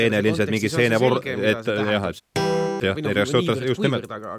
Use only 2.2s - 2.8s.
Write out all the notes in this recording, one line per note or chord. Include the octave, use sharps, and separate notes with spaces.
E3 G3